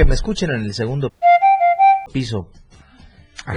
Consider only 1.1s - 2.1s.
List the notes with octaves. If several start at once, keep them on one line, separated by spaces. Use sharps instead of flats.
F5
G5
F5
G5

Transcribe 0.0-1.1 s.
que me escuchen en el segundo